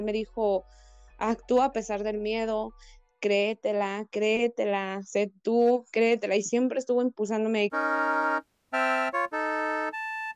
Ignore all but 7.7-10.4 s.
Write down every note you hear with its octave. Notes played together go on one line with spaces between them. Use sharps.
C#4 D#4 A#4
C4 E5 G5 A5 F6
F4 C#5
D#4 A4
A5